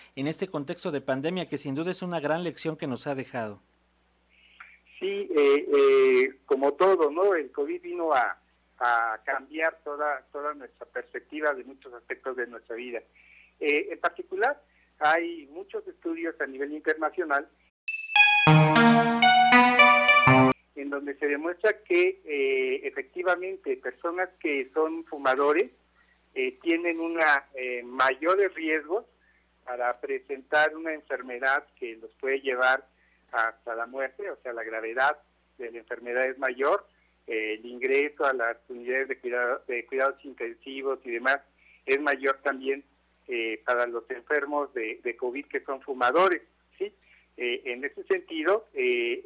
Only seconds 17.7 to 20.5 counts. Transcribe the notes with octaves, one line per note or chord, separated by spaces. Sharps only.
E7
G#5
D#3
A#3
F#5
B3
D5
D5
C3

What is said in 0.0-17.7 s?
en este contexto de pandemia, que sin duda es una gran lección que nos ha dejado? Sí, eh, eh, como todo, ¿no? El COVID vino a, cambiar toda nuestra perspectiva de muchos aspectos de nuestra vida. Eh, en particular, hay muchos estudios a nivel internacional